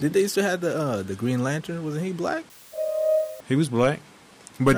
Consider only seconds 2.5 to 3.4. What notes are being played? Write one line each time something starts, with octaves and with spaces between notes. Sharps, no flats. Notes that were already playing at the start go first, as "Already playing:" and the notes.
C5 D5 D#5